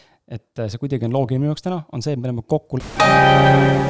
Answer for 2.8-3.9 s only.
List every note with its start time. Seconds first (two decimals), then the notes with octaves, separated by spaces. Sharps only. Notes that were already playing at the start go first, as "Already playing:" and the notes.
3.00 C#3 F3 G3 D#5 G5 G#5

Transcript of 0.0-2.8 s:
et äh, see kuidagi on loogiline minu jaoks täna, on see, et me oleme kokku